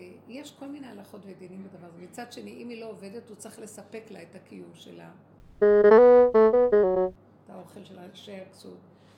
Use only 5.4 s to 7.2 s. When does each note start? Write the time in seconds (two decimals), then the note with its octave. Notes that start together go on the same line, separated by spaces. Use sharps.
5.62 G#3
5.83 G#3
5.91 A3
5.99 B3
6.35 A3
6.53 B3
6.72 G#3
6.83 F#3
6.96 F#3